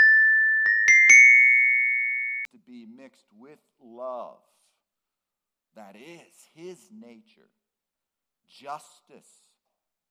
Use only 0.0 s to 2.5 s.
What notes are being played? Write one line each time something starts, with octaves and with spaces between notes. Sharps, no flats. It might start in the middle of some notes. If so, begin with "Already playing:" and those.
Already playing: A6
A#6
C7
C#7